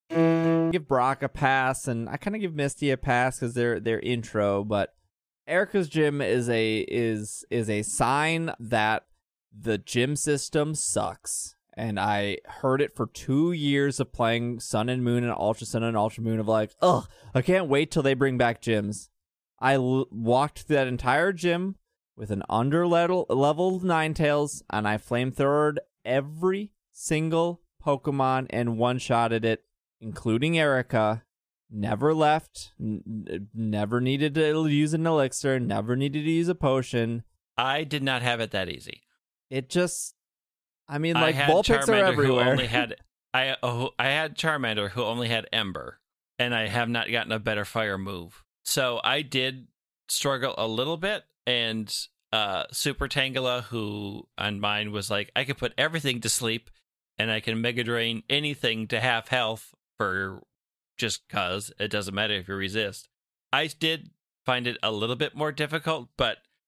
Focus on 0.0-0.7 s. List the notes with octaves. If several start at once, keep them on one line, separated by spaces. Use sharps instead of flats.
E3